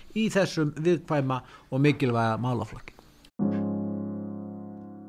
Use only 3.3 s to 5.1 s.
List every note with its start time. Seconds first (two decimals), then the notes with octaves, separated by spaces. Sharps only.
3.39 G#2 F3 G#3 C#4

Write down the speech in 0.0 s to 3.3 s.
í þessum viðkvæma og mikilvæga málaflokki?